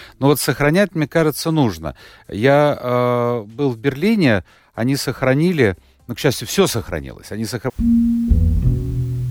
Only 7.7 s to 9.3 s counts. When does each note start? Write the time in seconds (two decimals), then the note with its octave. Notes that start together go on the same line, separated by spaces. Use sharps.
7.79 A#3
8.28 G1 E2
8.62 B2 C#4